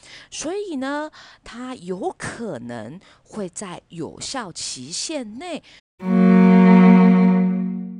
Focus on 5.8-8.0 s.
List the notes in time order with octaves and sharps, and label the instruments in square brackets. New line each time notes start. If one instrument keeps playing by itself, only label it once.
[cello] F#3 A#3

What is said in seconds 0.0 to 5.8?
所以呢，它有可能会在有效期限内